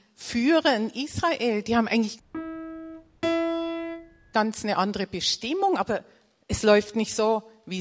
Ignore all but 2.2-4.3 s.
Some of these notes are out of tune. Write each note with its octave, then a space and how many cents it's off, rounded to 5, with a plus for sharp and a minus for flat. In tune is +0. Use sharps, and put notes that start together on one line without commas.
E4 -35
E4 +10